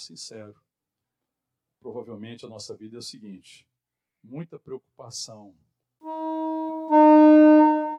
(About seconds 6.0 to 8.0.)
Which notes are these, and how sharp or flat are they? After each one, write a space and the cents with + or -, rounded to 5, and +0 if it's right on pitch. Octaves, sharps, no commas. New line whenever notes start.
D#4 +35
D#4 -30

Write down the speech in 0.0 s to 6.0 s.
sincero, provavelmente a nossa vida é o seguinte: muita preocupação